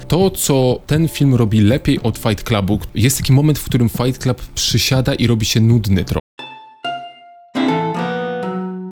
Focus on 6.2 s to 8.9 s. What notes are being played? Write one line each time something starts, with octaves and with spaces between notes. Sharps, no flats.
A5
F5
A#3 C4 D4 E4 G#4
E3 A4
F3 A#3 B3
F#3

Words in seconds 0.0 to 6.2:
To, co ten film robi lepiej od Fight Clubu, jest taki moment, w którym Fight Club przysiada i robi się nudny